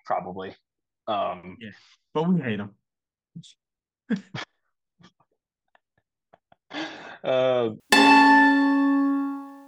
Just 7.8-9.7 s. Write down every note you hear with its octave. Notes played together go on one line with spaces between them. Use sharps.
C#4 A5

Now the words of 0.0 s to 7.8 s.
Probably. Um, yeah. But we hate him. uh,